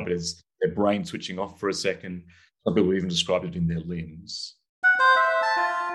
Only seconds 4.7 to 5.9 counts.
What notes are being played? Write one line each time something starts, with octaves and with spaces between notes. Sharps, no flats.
F#5
C5
E5
A5
F4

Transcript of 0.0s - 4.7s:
mm-hmm. it as their brain switching off for a second. Some people even describe it in their limbs.